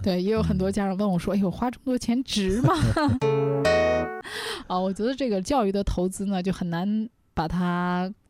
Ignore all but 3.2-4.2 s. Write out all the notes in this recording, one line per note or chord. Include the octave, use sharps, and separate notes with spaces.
C#3 A3
E2 F#4 D#5